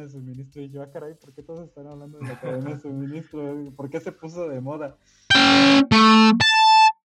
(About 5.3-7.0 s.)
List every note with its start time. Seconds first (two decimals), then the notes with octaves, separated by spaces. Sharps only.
5.31 C#4 G5
5.92 A3
6.41 A5